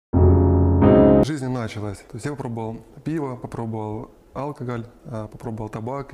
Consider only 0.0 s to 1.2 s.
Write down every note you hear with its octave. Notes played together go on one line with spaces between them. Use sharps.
F1 F2 C#3 F#3
C#2 C#3 F#3 C4 D#4